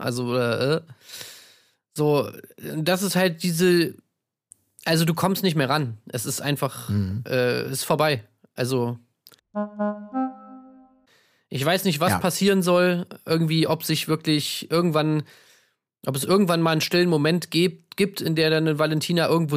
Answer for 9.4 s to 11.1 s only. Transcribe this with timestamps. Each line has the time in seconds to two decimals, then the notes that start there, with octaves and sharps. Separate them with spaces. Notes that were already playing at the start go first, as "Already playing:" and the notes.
9.56 G#3
9.79 G#3
10.14 C4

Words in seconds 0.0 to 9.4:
Also äh, so, das ist halt diese, also du kommst nicht mehr ran. Es ist einfach, Mhm. äh, es ist vorbei. Also